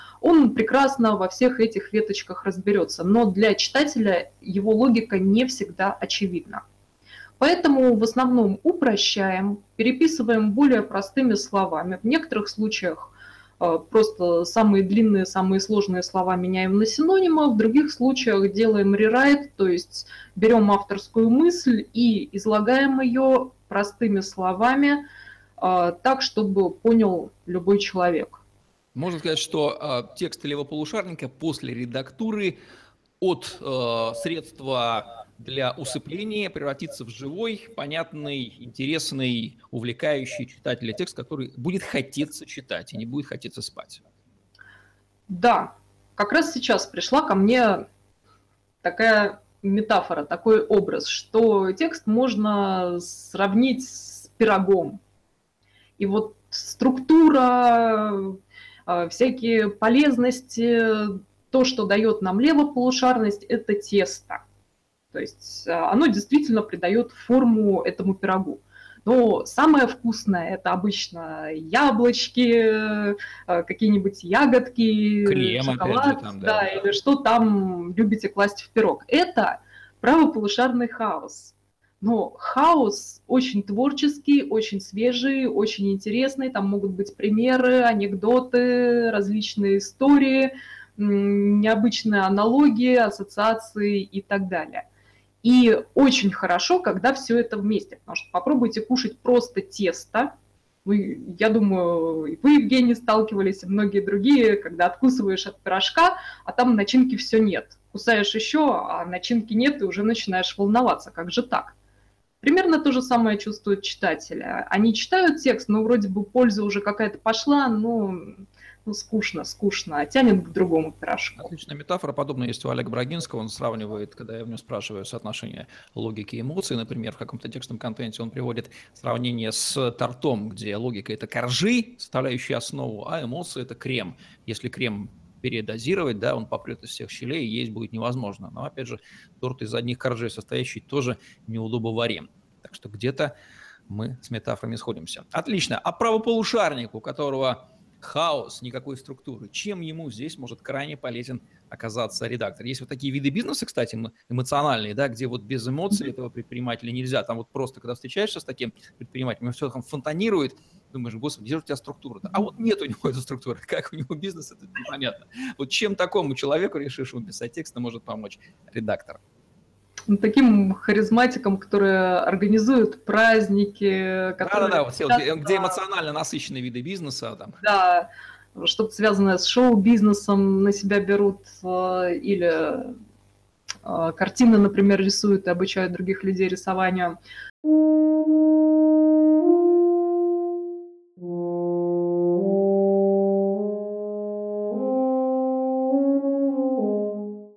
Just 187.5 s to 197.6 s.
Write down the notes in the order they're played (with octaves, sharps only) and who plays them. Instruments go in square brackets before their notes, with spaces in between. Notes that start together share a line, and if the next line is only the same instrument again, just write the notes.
[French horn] D#4
D#4
F4
F3
G3
G#3
C4
C#4
C#4
C4
G#3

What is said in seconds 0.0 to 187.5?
он прекрасно во всех этих веточках разберется, но для читателя его логика не всегда очевидна. Поэтому в основном упрощаем, переписываем более простыми словами. В некоторых случаях просто самые длинные, самые сложные слова меняем на синонимы, в других случаях делаем рерайт, то есть берем авторскую мысль и излагаем ее простыми словами, э, так, чтобы понял любой человек. Можно сказать, что э, текст левополушарника после редактуры от э, средства для усыпления превратиться в живой, понятный, интересный, увлекающий читателя текст, который будет хотеться читать и не будет хотеться спать. Да, как раз сейчас пришла ко мне такая метафора, такой образ, что текст можно сравнить с пирогом. И вот структура, э, всякие полезности, то, что дает нам левополушарность, это тесто. То есть э, оно действительно придает форму этому пирогу. Но самое вкусное это обычно яблочки, э, какие-нибудь ягодки, Крем, шоколад, же, там, да. да, или что там любите класть в пирог. Это правополушарный хаос. Но хаос очень творческий, очень свежий, очень интересный. Там могут быть примеры, анекдоты, различные истории, необычные аналогии, ассоциации и так далее. И очень хорошо, когда все это вместе, потому что попробуйте кушать просто тесто. Вы, я думаю, вы, Евгений, сталкивались, и многие другие, когда откусываешь от пирожка, а там начинки все нет. Кусаешь еще, а начинки нет, и уже начинаешь волноваться, как же так? Примерно то же самое чувствуют читатели. Они читают текст, но вроде бы польза уже какая-то пошла, но ну, скучно, скучно, а тянет к другому пирожку. Отличная метафора, подобная есть у Олега Брагинского, он сравнивает, когда я в нем спрашиваю соотношение логики и эмоций, например, в каком-то текстовом контенте, он приводит сравнение с тортом, где логика– это коржи, составляющие основу, а эмоции– это крем. Если крем передозировать, да, он попрет из всех щелей, и есть будет невозможно. Но, опять же, торт из одних коржей состоящий тоже неудобоварим. Так что где-то мы с метафорами сходимся. Отлично. А правополушарник, у которого хаос, никакой структуры. Чем ему здесь может крайне полезен оказаться редактор? Есть вот такие виды бизнеса, кстати, эмоциональные, да, где вот без эмоций этого предпринимателя нельзя. Там вот просто, когда встречаешься с таким предпринимателем, все там фонтанирует, думаешь, господи, где же у тебя структура -то? А вот нет у него этой структуры. Как у него бизнес, это непонятно. Вот чем такому человеку, решившему писать тексты, может помочь редактор? Таким харизматиком, которые организуют праздники. Которые Да-да-да, вот где, где эмоционально насыщенные виды бизнеса. Там. Да, что-то связанное с шоу-бизнесом на себя берут э, или э, картины, например, рисуют и обучают других людей рисованию.